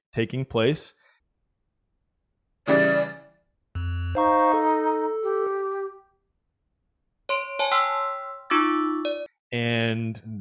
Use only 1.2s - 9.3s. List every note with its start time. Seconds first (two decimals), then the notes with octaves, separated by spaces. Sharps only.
2.67 C#3 E3 G3 D5
3.75 F2
4.15 D#4 C5 F5 C#6
4.53 A4
5.23 G4
7.29 C#5 C6 D7
7.59 C#5 G#5 A5
7.72 C#5 G5 C6 E6 F6 B6
8.50 D#4 F4 C#6 D6 E6 A6
9.05 D5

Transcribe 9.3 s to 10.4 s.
And